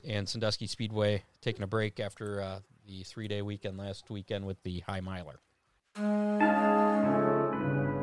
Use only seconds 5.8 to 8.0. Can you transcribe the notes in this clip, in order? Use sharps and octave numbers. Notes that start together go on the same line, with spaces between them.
G#3
C#4 D#4 G#4 F5 A5
C#3 F3 A3
G1 C#3 B4